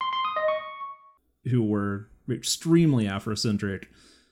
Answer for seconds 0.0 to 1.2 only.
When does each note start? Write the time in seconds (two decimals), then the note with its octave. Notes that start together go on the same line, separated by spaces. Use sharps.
0.01 C6
0.13 C6
0.25 D#6
0.36 D#5
0.48 C#6